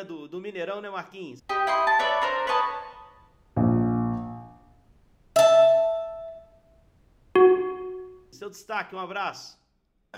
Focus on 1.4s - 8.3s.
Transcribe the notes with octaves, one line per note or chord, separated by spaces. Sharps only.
G4 D#5
E4 D#5 C6
A5
B4 C#5 D5 E5
D4 A#4 C5
B4 C#5 D#5 A5
A#1
E5 A5
F#4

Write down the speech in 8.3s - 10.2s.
Seu destaque, um abraço.